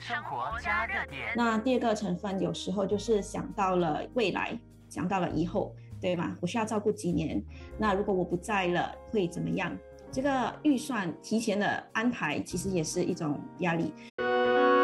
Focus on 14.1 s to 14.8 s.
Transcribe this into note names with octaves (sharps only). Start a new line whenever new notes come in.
B3 F#4
B3
C#4